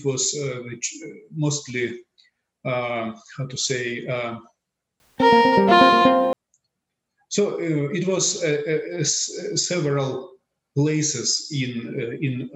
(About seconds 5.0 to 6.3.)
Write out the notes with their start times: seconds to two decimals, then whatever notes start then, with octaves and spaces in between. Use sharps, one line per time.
5.20 C4 A#4
5.32 A#3
5.45 C4
5.57 G3
5.69 A#3 F4
5.81 C4
5.92 A#3
6.05 C4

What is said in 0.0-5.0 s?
was uh, mostly uh, how to say.